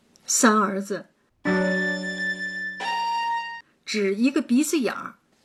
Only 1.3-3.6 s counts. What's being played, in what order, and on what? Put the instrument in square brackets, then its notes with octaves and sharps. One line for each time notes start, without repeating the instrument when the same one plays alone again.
[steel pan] F#3 D4 [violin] A6
[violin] A#5